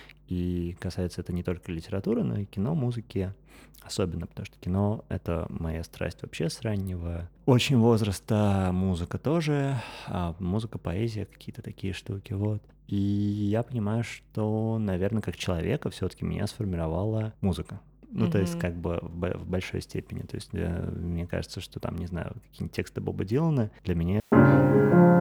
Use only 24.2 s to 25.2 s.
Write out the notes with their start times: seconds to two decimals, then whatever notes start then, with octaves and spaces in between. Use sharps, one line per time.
24.32 G2 A#2 C#3
24.52 C4
24.71 G#3
24.92 F3